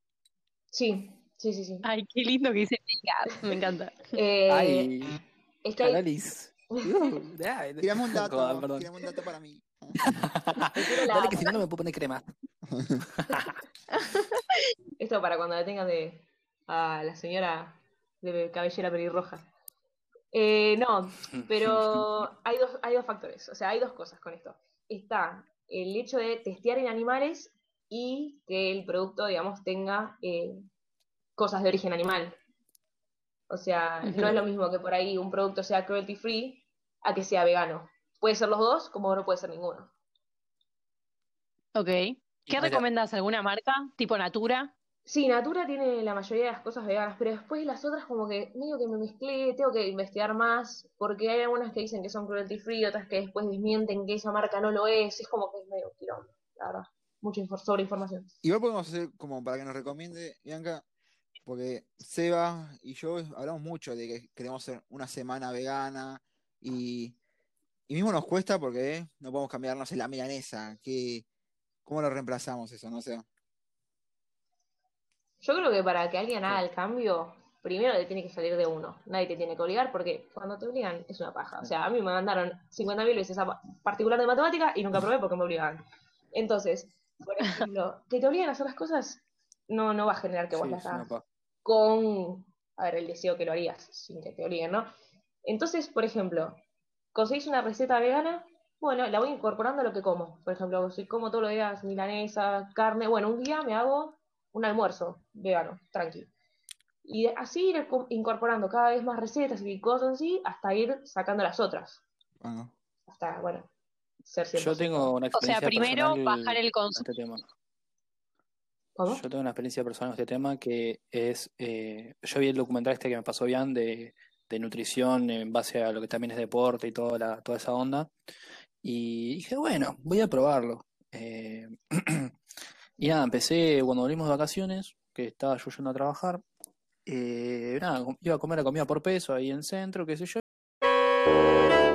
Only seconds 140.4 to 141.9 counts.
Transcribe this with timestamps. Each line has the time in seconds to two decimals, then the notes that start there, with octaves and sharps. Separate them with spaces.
140.83 C4 B4 C#5
141.26 D#2
141.70 D2 E4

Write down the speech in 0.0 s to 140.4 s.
sí, sí, sí, sí. Ay, qué lindo que dice "Venga", me encanta. Eh, Ay, es que hay- Canalis. Uh, Tirame un dato, perdón. un dato para mí. Dale que si no, no me puedo poner crema. Esto para cuando la tengas de a la señora de cabellera pelirroja. Eh, no, pero hay dos, hay dos factores, o sea, hay dos cosas con esto. Está el hecho de testear en animales y que el producto, digamos, tenga eh, cosas de origen animal. O sea, no es lo mismo que por ahí un producto sea cruelty free a que sea vegano. Puede ser los dos, como no puede ser ninguno. Ok. ¿Qué Mira. recomiendas? ¿Alguna marca? ¿Tipo Natura? Sí, Natura tiene la mayoría de las cosas veganas, pero después las otras como que medio que me mezclé, tengo que investigar más, porque hay algunas que dicen que son cruelty free, otras que después desmienten que esa marca no lo es, es como que es medio quilombo, la verdad. Mucha infor- sobreinformación. Igual podemos hacer como para que nos recomiende, Bianca, porque Seba y yo hablamos mucho de que queremos hacer una semana vegana y, y mismo nos cuesta porque no podemos cambiarnos en la milanesa. Que, ¿Cómo lo reemplazamos eso? No sé. Yo creo que para que alguien haga el cambio, primero le tiene que salir de uno. Nadie te tiene que obligar porque cuando te obligan es una paja. O sea, a mí me mandaron 50.000 veces a particular de matemática y nunca probé porque me obligaban. Entonces, por ejemplo, que te obliguen a hacer las cosas no, no va a generar que vos Sí, las hagas con, a ver, el deseo que lo harías sin que te obliguen, ¿no? Entonces, por ejemplo, conseguís una receta vegana, bueno, la voy incorporando a lo que como. Por ejemplo, si como todos los días milanesa, carne, bueno, un día me hago un almuerzo vegano, tranqui. Y así ir co- incorporando cada vez más recetas y cosas así, hasta ir sacando las otras. Bueno, Hasta, bueno, ser 100%. Yo tengo una O sea, experiencia primero personal bajar el con consumo. este tema. ¿Cómo? Yo tengo una experiencia personal con este tema que es, eh, yo vi el documental este que me pasó bien de, de nutrición en base a lo que también es deporte y toda, la, toda esa onda. Y dije, bueno, voy a probarlo. Eh, y nada, empecé cuando volvimos de vacaciones, que estaba yo yendo a trabajar. eh, nada, iba a comer la comida por peso ahí en centro, qué sé yo,